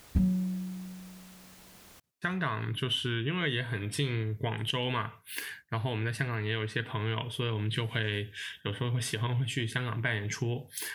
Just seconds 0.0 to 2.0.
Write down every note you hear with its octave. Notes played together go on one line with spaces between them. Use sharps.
F#3 E4